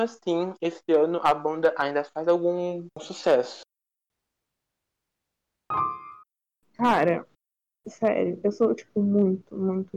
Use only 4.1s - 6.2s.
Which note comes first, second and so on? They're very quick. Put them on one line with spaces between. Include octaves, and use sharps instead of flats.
D#6 C6 D6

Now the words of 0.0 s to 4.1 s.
assim, esse ano a banda ainda faz algum sucesso.